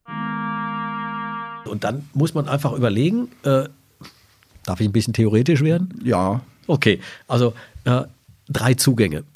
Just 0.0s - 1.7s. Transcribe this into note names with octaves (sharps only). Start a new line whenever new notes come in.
D#3 G#3 A#3 B3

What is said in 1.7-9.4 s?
Und dann muss man einfach überlegen, äh, darf ich ein bisschen theoretisch werden? Ja, Okay, also äh, drei Zugänge.